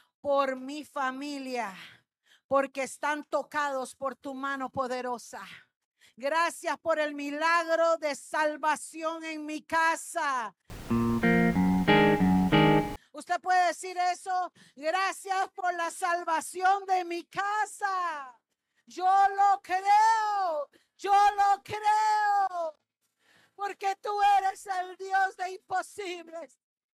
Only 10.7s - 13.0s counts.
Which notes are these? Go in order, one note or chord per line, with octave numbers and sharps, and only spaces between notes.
A#2
F3 A#3
F#2
D#3 G#3 D4 G#4
F#2
D#3 G#3 D4 G#4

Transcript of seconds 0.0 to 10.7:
por mi familia porque están tocados por tu mano poderosa. Gracias por el milagro de salvación en mi casa.